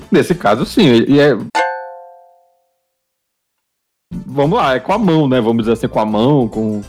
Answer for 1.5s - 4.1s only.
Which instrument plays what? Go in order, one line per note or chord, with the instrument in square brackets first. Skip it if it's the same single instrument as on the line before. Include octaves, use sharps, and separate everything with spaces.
[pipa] C5 F5 F#5 A5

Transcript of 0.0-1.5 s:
Nesse caso, sim. E é,